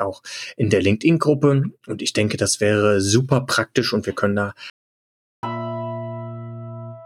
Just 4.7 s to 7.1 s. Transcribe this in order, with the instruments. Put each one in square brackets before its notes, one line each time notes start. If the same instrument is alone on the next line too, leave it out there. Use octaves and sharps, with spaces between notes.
[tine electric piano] A#2 [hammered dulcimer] E5 B5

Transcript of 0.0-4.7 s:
auch in der LinkedIn-Gruppe und ich denke, das wäre super praktisch und wir können da